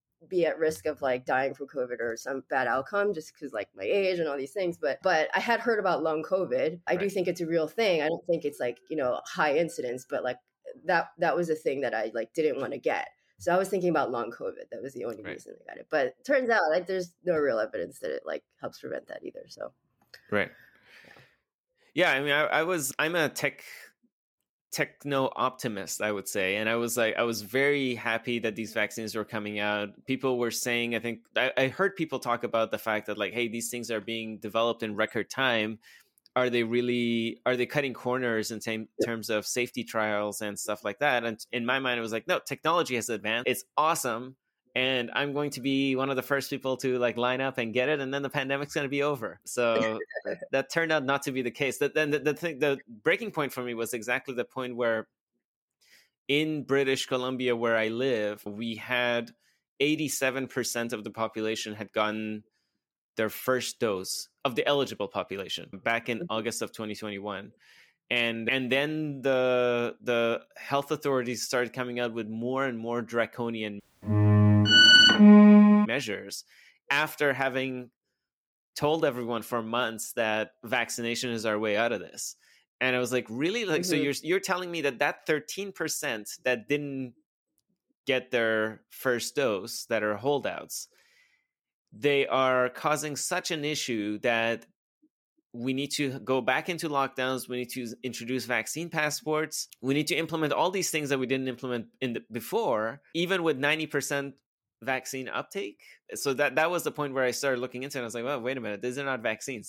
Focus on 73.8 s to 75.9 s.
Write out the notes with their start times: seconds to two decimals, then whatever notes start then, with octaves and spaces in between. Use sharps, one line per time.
74.05 G#2
74.74 F#6
75.18 G#3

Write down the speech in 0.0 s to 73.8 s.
be at risk of like dying from COVID or some bad outcome just because like my age and all these things. But but I had heard about long COVID. I right. do think it's a real thing. I don't think it's like you know high incidence, but like that that was a thing that I like didn't want to get. So I was thinking about long COVID. That was the only right. reason I got it. But turns out like there's no real evidence that it like helps prevent that either. So Right. Yeah, I mean I, I was I'm a tech techno optimist i would say and i was like i was very happy that these vaccines were coming out people were saying i think I, I, heard people talk about the fact that like hey these things are being developed in record time are they really are they cutting corners in t- terms of safety trials and stuff like that? And in my mind it was like no technology has advanced. It's awesome. And i'm going to be one of the first people to like line up and get it. And then the pandemic's going to be over. So that turned out not to be the case. That then the, the thing the breaking point for me was exactly the point where in british columbia where i live we had 87% of the population had gotten their first dose of the eligible population back in mm-hmm. August of 2021 and and then the the health authorities started coming out with more and more draconian